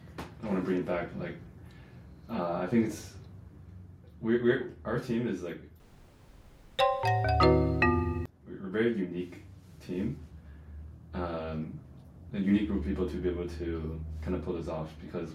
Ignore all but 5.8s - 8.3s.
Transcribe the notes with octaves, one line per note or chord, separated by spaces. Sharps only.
C5 C#5 G5 C6
A2 F#5 A#6
D#2 F#5
D#3 C4 E4 F#4 B4 D#5
F2 B3 F4